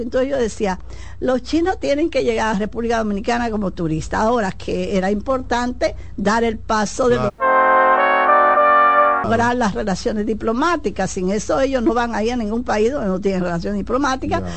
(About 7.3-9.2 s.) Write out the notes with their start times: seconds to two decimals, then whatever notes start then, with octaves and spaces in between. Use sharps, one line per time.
7.41 A3 C4 D#4 F#4 C5
7.98 C#5
8.26 D5
8.54 A#3 C#4 F#4 D5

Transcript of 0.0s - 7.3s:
Entonces yo decía, los chinos tienen que llegar a la República Dominicana como turistas. Ahora que era importante dar el paso de Claro.